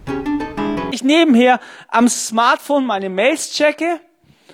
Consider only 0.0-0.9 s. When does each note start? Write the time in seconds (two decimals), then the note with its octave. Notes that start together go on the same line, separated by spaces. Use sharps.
0.07 C#3 C#4 G4
0.26 D4
0.40 D#4 A4 A5
0.57 G3 G#3 D4 E4 G4
0.77 E2 C#3 F#3 C#4 B4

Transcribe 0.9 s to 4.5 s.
ich nebenher am Smartphone meine Mails checke,